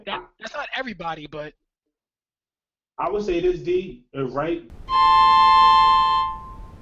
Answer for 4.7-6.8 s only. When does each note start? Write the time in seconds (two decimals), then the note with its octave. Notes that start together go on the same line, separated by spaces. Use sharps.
4.91 A5 C6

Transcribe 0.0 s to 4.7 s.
That, that's not everybody, but I would say this, D, uh, right?